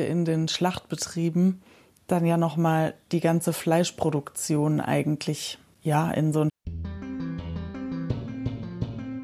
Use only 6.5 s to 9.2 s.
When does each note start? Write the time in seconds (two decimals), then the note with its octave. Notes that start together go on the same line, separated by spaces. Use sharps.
6.67 E2
6.85 G3
7.02 C4
7.20 E3
7.38 E2
7.56 G3
7.74 C4
7.91 E3
8.10 A2
8.28 C4
8.45 A2
8.63 F3
8.81 A2
8.98 C4